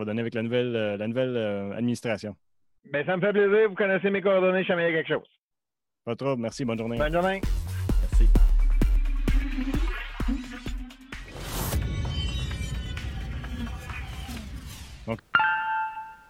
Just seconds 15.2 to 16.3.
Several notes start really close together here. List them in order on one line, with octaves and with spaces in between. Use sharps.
F6 A5 G6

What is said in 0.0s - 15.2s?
donner avec la nouvelle, la nouvelle administration. Ben, ça me fait plaisir. Vous connaissez mes coordonnées, je sais quelque chose. Pas trop. Merci. Bonne journée. Bonne journée. Donc,